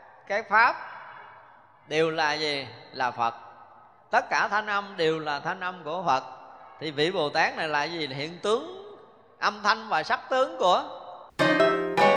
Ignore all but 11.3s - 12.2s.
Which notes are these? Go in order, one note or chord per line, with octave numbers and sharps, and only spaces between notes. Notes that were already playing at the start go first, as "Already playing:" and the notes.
F3 C#4 D#4 D5 D#5
G4 E5
G3 G#3 B3 B4 C#5 G#5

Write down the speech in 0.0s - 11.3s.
cái pháp đều là gì? Là phật tất cả thanh âm đều là thanh âm của phật. Thì vị bồ tát này là gì? Hiện tướng, âm thanh và sắc tướng của